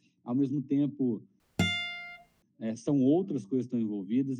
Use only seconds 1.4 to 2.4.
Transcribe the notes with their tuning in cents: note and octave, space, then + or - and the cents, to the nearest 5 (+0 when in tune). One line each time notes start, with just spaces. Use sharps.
F5 +5